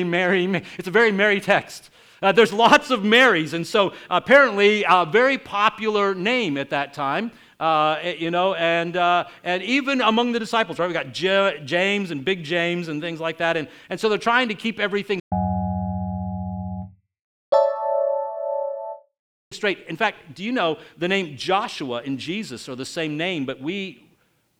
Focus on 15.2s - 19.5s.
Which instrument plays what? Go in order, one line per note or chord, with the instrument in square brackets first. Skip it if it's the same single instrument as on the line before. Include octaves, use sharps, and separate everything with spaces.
[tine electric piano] E2 G2 F#3 D#5 F#5 G#5
[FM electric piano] C#5 D5 E5 A5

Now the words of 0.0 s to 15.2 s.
Mary. Mary. It's a very Mary text. Uh, there's lots of Marys, and so apparently a very popular name at that time. Uh, eh, you know, and, uh, and even among the disciples, right? We got J- James and Big James and things like that. And, and so they're trying to keep everything